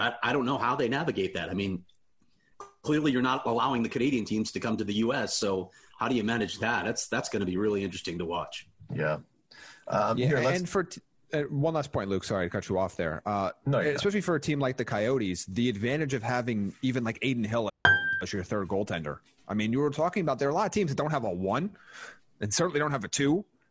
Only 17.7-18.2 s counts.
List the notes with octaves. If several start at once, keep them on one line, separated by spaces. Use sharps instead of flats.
G6